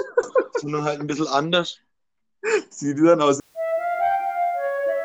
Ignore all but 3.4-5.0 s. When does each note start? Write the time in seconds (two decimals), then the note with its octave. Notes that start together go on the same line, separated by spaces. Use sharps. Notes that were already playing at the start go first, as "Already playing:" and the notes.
3.56 E5
3.78 F5
4.00 G5
4.21 F5
4.55 C#5
4.87 E5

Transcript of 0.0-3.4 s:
sondern halt ein bisschen anders. Sieht die dann aus?